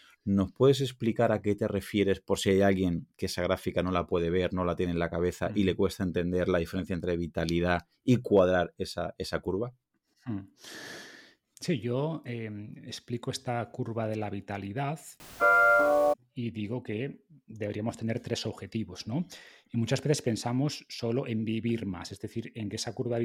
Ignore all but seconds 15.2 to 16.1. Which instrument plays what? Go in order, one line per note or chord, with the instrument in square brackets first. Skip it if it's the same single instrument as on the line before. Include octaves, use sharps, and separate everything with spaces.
[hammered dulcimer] B4 D5 [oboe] F5
[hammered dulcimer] D3 F#4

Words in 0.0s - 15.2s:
¿Nos puedes explicar a qué te refieres por si hay alguien que esa gráfica no la puede ver, no la tiene en la cabeza y le cuesta entender la diferencia entre vitalidad y cuadrar esa, curva? Hmm. Sí, yo em, explico esta curva de la vitalidad